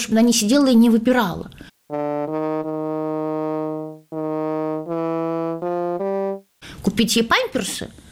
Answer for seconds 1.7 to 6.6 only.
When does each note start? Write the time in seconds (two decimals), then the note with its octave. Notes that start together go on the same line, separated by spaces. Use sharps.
1.91 D3
2.28 D#3
2.65 D#3
4.13 D#3
4.88 E3
5.62 F3
5.99 G3